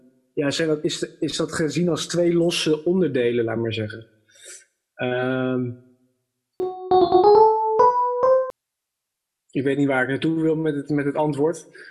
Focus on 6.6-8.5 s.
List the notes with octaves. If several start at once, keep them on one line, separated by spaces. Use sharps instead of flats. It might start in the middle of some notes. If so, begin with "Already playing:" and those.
Already playing: F#4
F#4
F4
F#4
G#4
A4
B4
C5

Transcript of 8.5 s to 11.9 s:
ik weet niet waar ik naartoe wil met het, met het antwoord.